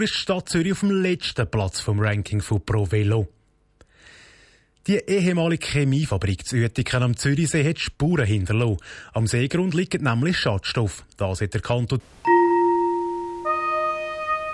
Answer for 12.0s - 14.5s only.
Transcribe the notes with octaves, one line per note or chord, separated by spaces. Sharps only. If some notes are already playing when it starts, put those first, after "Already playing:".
F4 A#5
D#5